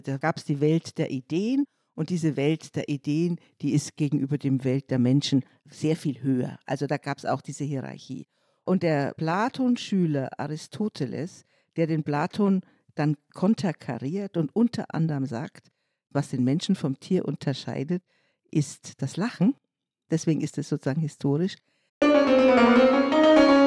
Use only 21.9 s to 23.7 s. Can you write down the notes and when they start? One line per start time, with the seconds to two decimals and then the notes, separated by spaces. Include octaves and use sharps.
22.02 D4
22.14 C#4
22.27 C4
22.39 C4
22.48 B3
22.57 A#3
22.66 B3
22.76 C4
22.93 C#4
23.12 D#4
23.23 D#4
23.36 C#4
23.49 C#4